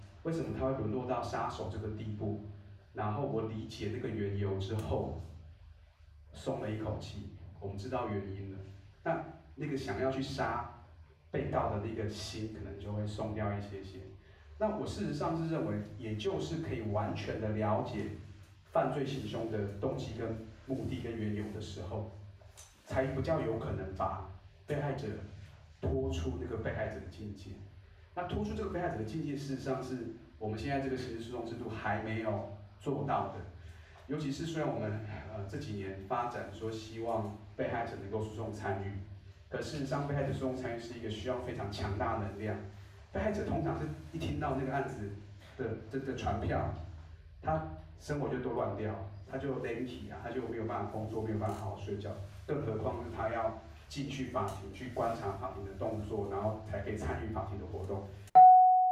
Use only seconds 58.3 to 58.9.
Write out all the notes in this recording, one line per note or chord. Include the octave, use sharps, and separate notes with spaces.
F#5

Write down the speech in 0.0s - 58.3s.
为什么他会沦落到杀手这个地步，然后我理解那个缘由之后，松了一口气。我们知道原因了，那那个想要去杀被告的那个心，可能就会松掉一些些。那我事实上是认为，也就是可以完全的了解犯罪行凶的动机跟目的跟缘由的时候，才比较有可能把被害者拖出那个被害者的境界。那拖出这个被害者的境界，事实上是我们现在这个刑事诉讼制度还没有做到的。尤其是虽然我们呃这几年发展说希望被害者能够诉讼参与，可事实上被害者诉讼参与是一个需要非常强大能量。被害者通常是一听到那个案子的这个传票，他生活就都乱掉，他就 l a 啊，他就没有办法工作，没有办法好好睡觉。更何况是他要进去法庭去观察法庭的动作，然后才可以参与法庭的活动，